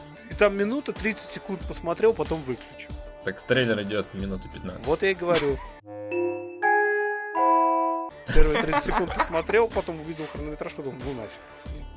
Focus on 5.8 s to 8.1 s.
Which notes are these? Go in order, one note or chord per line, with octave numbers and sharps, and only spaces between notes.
G#2
F4 E7
G#4 G5 G#5 G#6
E4 C5 F#5 B5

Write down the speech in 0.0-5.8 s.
там минута 30 секунд посмотрел, потом выключу. Так трейлер идет минуты 15. Вот я и говорю.